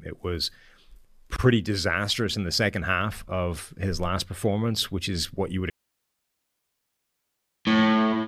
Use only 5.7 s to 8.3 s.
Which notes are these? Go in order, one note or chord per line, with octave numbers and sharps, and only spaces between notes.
A2